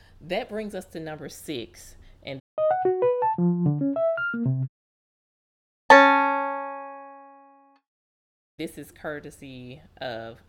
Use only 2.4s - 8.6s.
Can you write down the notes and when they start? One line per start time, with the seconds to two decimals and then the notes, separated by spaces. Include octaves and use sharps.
2.58 D#5
2.71 F#5
2.85 F#4
3.02 B4
3.22 A5
3.38 F3
3.66 D3
3.81 C#4
3.96 E5
4.17 F6
4.34 A#3
4.46 C3
5.90 C#4 A5